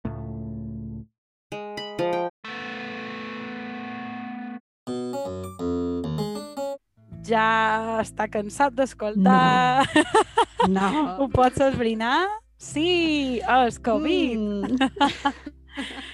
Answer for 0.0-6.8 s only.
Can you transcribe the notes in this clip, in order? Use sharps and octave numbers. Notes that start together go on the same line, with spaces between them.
C#2 A2 A3
G#3
B5
F3
G5
A3 B3
B2
C#4
F#2
D6
F2
D#2
G#3
D4
C#4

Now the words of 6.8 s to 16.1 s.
ja està cansat d'escoltar. No. Ho pots esbrinar? Sí, és Covid. Mm. Mm.